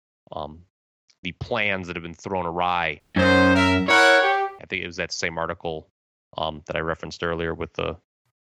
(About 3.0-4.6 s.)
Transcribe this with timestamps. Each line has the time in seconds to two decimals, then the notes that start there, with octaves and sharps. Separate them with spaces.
3.16 F#2 C#4 D#4 C5
3.54 A#4 E5
3.88 E4 A#4 C#5 F#5
4.21 G4